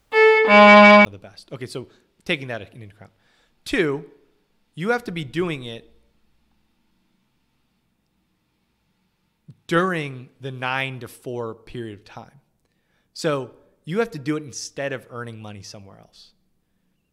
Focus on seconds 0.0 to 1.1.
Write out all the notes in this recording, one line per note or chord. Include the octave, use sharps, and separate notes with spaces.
A4
G#3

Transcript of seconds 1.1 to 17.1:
of the best. Okay, so taking that into account. Two, you have to be doing it during the nine to four period of time. So you have to do it instead of earning money somewhere else.